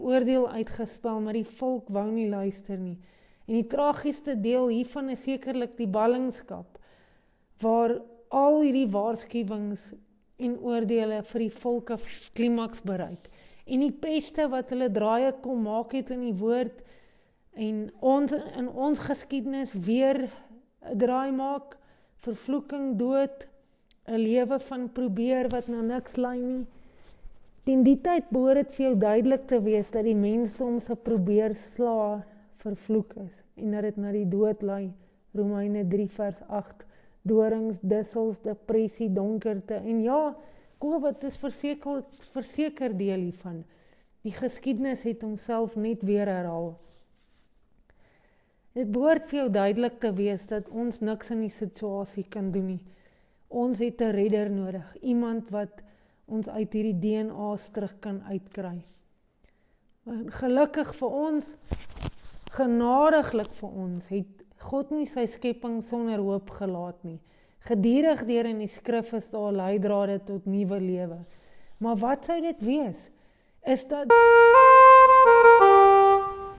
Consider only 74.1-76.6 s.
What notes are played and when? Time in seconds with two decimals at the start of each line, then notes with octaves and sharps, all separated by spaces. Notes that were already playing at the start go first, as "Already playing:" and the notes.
Already playing: A#4
74.54 C5
75.08 C5
75.25 A#4
75.44 A#4
75.61 G4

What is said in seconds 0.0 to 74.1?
oordeel uitgespel maar die volk wou nie luister nie en die tragiesste deel hiervan is sekerlik die ballingskap waar al hierdie waarskuwings en oordeele vir die volke klimaks bereik en die peste wat hulle draaie kom maak het in die woord en ons in ons geskiedenis weer 'n draai maak vervloeking dood 'n lewe van probeer wat na niks lei nie. Teen die tyd behoort dit jou duidelik te wees dat die mensdom se probeer sla vervloek is en dat dit na die dood lei. Romeine 3 vers 8. Dorings, dussels, depressie, donkerte en ja, COVID is verseker verseker deel hiervan. Die geskiedenis het homself net weer herhaal. Dit behoort vir jou duidelik te wees dat ons niks in die situasie kan doen nie. Ons het 'n redder nodig, iemand wat ons uit hierdie DNA terug kan uitkry. Gelukkig vir ons, genadiglik vir ons, het God nie sy skepping sonder hoop gelaat nie. Gedurig deur in die skrif is daar leidrade tot nuwe lewe. Maar wat sou dit wees? Is dit